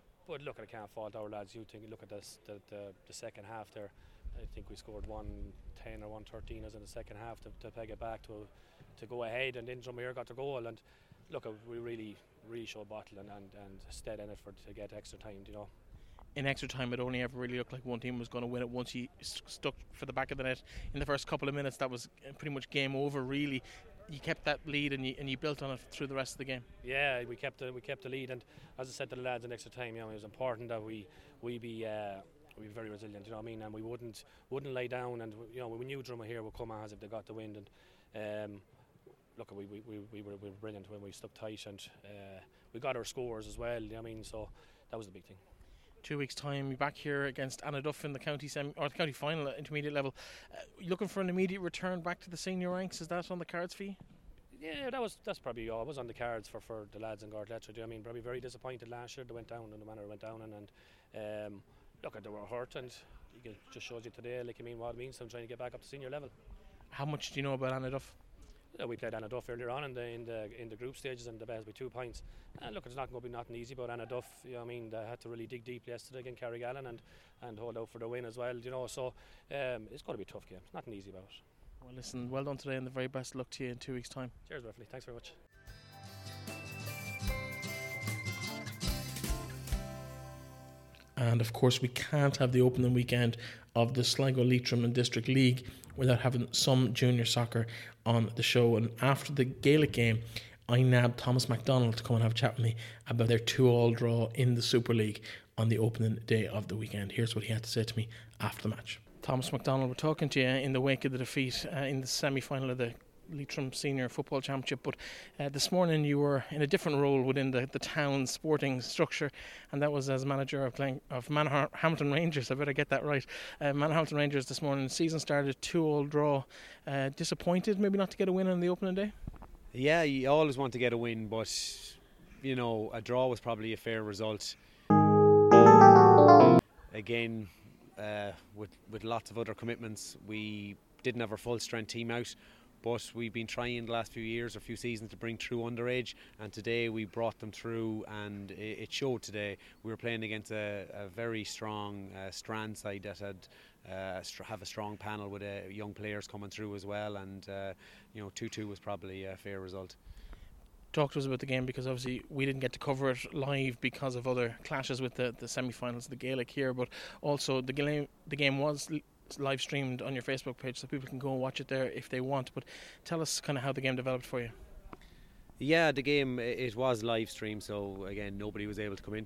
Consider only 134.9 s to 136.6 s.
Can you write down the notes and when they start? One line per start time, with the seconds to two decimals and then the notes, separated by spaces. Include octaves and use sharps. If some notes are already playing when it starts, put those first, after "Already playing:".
Already playing: G#2 D#3 G#3 G#4
135.51 A2 E3 G3 A#3 G#4
135.66 A4
135.81 G4
135.96 F#4
136.18 D4
136.28 F4
136.40 C3 F3 A#3 E4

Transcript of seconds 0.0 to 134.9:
but look, I can't fault our lads. You think look at this, the, the the second half there. I think we scored 110 or 113 as in the second half to, to peg it back to to go ahead, and then Drummer got the goal. And look, we really really showed battle and, and, and stayed in it for to get extra time. You know. In extra time, it only ever really looked like one team was going to win it. Once he st- stuck for the back of the net in the first couple of minutes, that was pretty much game over. Really, you kept that lead and you and you built on it through the rest of the game. Yeah, we kept the we kept the lead, and as I said to the lads in extra time, you know, it was important that we we be. Uh, we be very resilient, you know what I mean, and we wouldn't wouldn't lay down, and you know we knew Dromahair would come as if they got the wind, and um, look, we, we, we, we, were, we were brilliant when we stuck tight, and uh, we got our scores as well. You know what I mean, so that was the big thing. Two weeks' time, you're back here against Annaduff in the county semi or the county final at intermediate level. Uh, looking for an immediate return back to the senior ranks? Is that on the cards for you? Yeah, that was that's probably all. was on the cards for, for the lads in Gortletteragh. Do you know I mean probably very disappointed last year they went down and the manner it went down and, and um, look, they were hurt and it just shows you today, like I mean, what it means. I'm trying to get back up to senior level. How much do you know about Annaduff? Yeah, we played Annaduff earlier on in the in the in the group stages and the best with two points. And look, it's not going to be nothing easy, but Annaduff, you know, I mean, they had to really dig deep yesterday against Carrigallen and and hold out for the win as well. You know, so um, it's going to be a tough game. It's nothing easy about it. Well, listen, well done today, and the very best luck to you in two weeks' time. Cheers, Ruffley. Thanks very much. And of course, we can't have the opening weekend of the Sligo Leitrim and District League without having some junior soccer on the show. And after the Gaelic game, I nabbed Thomas MacDonald to come and have a chat with me about their two all draw in the Super League on the opening day of the weekend. Here's what he had to say to me after the match. Thomas MacDonald, we're talking to you in the wake of the defeat uh, in the semi final of the Leitrim Senior Football Championship. But uh, this morning you were in a different role within the, the town sporting structure, and that was as manager of Glen, of Rangers. I better get that right. Uh, Rangers this morning. The season started two all draw. Uh, disappointed maybe not to get a win on the opening day. Yeah, you always want to get a win, but you know a draw was probably a fair result.